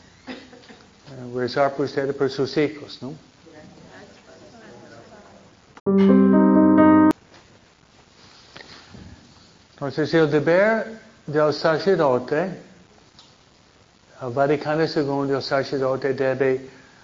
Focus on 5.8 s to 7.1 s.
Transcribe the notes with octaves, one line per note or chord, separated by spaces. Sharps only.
G3
C4
D#4
D#4
D#4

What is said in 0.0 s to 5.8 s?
Eh, Rezar por ustedes, por sus hijos, ¿no?